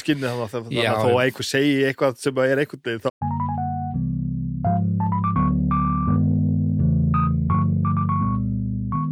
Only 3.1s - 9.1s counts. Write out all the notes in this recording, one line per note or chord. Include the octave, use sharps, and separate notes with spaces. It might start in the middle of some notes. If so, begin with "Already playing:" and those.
F#2 D3 G3 A#3 G#5
A#5
B5
G#5
F#5
C2 C3 E3 G3 B3
G#2 F3 G#3 F5
A5
B5
D6
D2 D3 F#3 B3 C#6
D6
G2 D#3 G#3 B3
E2 C#3 E3 A3
D#6
G2 D3 F3 A3 C#6
D6
D6
C#6
C2 A#2 G3 B3
D#3 G#3 B3 C#6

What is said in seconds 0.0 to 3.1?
skinni þannig að, Já, að einhver segi eitthvað sem er veginn þá